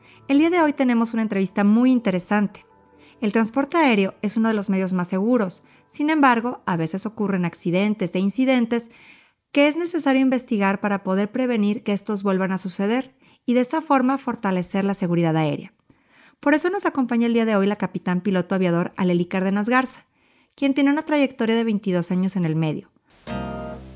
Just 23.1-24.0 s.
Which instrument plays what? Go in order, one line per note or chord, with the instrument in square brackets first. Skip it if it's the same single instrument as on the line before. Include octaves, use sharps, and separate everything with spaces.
[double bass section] C2 [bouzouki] F3 D#5 A#5 [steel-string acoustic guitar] A#3